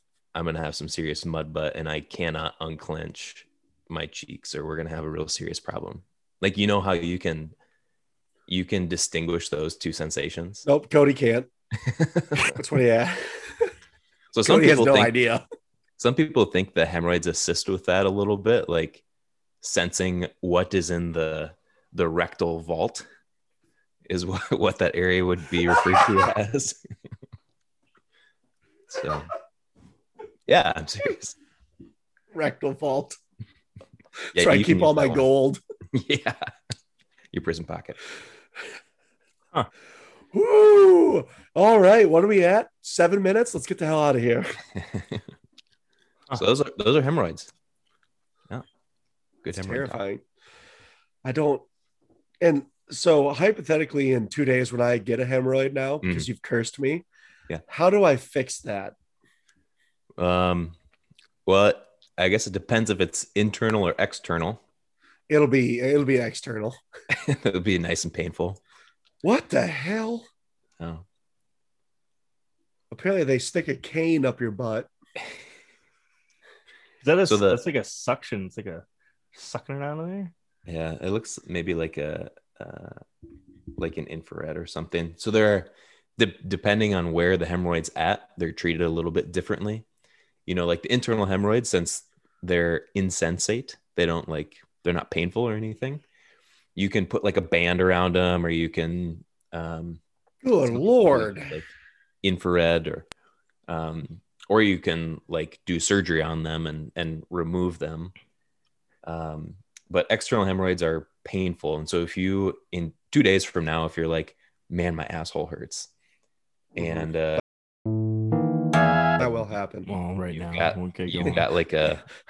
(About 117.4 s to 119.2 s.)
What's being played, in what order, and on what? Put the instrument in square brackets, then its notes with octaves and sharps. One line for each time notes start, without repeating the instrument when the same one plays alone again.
[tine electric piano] A2
D#3 E3 A#3
[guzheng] E2 [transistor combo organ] E5 F5 G#5